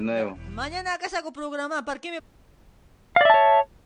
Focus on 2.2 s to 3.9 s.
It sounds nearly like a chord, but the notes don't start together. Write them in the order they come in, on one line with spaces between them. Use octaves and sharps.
F5 D5 E5 A5 C#5